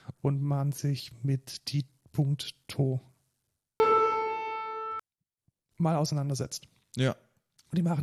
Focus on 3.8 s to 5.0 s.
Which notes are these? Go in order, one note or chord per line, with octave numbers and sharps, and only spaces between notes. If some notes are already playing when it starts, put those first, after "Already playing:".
Already playing: A4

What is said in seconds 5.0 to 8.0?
mal auseinandersetzt. Ja. Und die machen